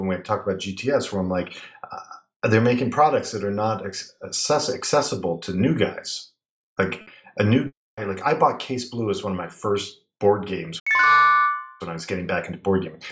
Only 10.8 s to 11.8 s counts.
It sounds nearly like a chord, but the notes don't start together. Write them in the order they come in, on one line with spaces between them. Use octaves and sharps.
C#7 A6 C6 F#6 D6